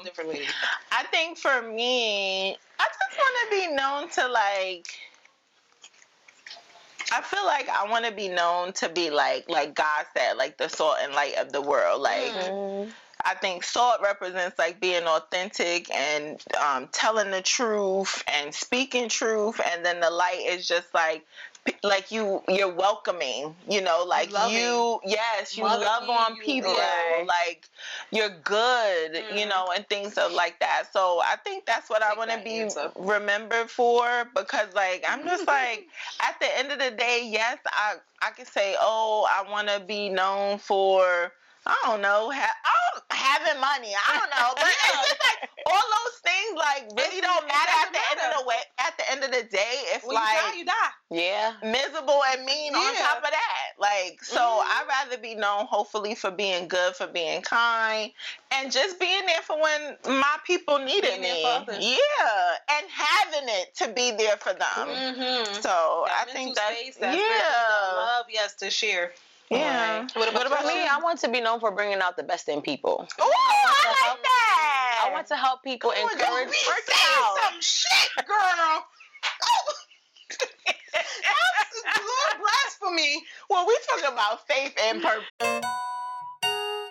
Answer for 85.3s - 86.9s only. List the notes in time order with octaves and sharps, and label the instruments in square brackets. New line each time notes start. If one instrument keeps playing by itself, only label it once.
[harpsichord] A#3 C5 [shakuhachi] D5
[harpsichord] F#5 [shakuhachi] B5
[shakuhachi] G#4 [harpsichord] F#5 A#5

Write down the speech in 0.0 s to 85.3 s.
a different lady. I think for me, I just want to be known to like. I feel like I want to be known to be like, like God said, like the salt and light of the world. Like Mhm. I think salt represents like being authentic and um, telling the truth and speaking truth, and then the light is just like like you you're welcoming you know like Loving. you yes you Loving, love on you- people Right. like you're good you Mhm. know and things of like that so i think that's what i Take want to be answer. remembered for because like i'm just like at the end of the day yes i i can say oh i want to be known for I don't know. Ha- I having money. I don't know, but it's just like all those things like really don't matter at the end of the way. At the end of the day, if When like you die, you die. Yeah. miserable and mean on top of that. Like, so Mhm. I'd rather be known, hopefully, for being good, for being kind, and just being there for when my people needed me. Yeah, and having it to be there for them. Mm-hmm. So I think that's that yeah, love, yes, to share. Yeah. Alright. What about For me, I want to be known for bringing out the best in people. Ooh, I like that. I want to help people, Come encourage. don't be work it saying out. some shit, girl. Oh! Lord blasphemy. well, we talking about faith and purpose.